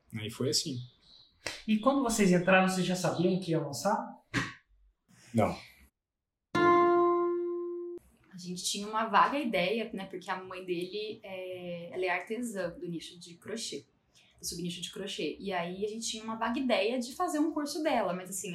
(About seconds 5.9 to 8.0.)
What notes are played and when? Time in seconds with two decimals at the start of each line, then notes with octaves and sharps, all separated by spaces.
6.55 F4